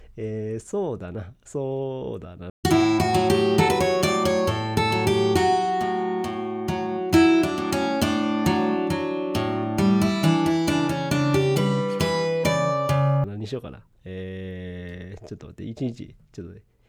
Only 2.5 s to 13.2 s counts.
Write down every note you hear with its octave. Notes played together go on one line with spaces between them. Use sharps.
F#4
A2 E4
F#4
F#3
G4
F#3 A4
B4
C#5
A2 D5
C#5
A2 A4
A4
F#3
G4
F#3 F#4
A2
A2
F#3
F#3 E4
D4
A2
C#4
A2 D4
F#3
F#3
A2
G3
E4
E3 D4
E4
C#3 D4
C#4
C#3 D4
G4
G3 B4
E3 B4
C#3 D5
C#3